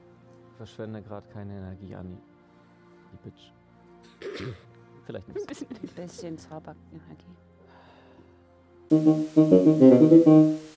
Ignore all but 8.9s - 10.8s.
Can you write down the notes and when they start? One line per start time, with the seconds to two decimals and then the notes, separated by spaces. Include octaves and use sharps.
8.91 D#3
9.06 D#3
9.37 D#3
9.51 F#2
9.66 D#3
9.81 C3
9.90 B2
10.01 D#3
10.11 E3
10.26 D#3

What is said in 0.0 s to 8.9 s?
Ich verschwende gerade keine Energie an die, die Bitch. Vielleicht ein bisschen. Ein bisschen Zauberenergie.